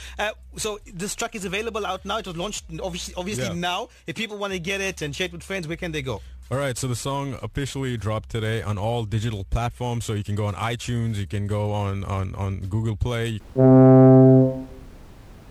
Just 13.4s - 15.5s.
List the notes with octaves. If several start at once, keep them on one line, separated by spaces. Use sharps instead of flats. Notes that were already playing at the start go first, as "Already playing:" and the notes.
C3